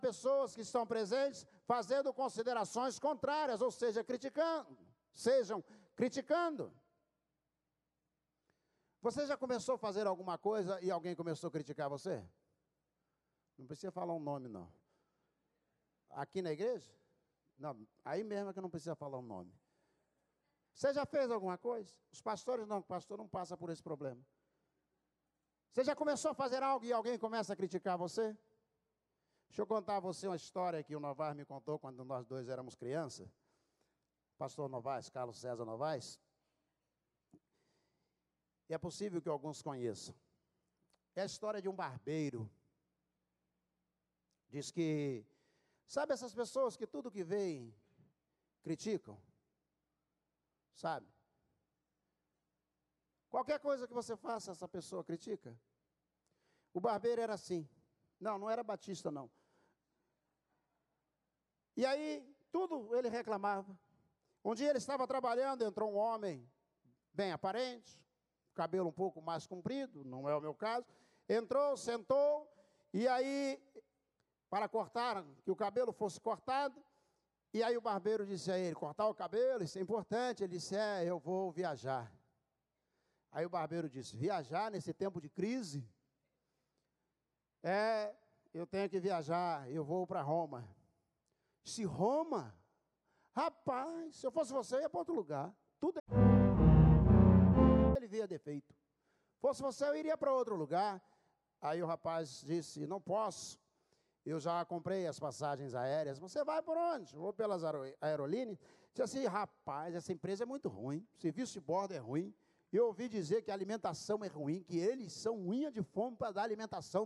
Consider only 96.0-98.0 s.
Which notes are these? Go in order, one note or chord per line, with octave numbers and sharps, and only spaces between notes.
C2 G#2 G3 A#3 B3
B1 E2 D#3 F3 G#3 A#3
F#2 B2 F#3 G3 A3
D2 F3 G#3 A3 C4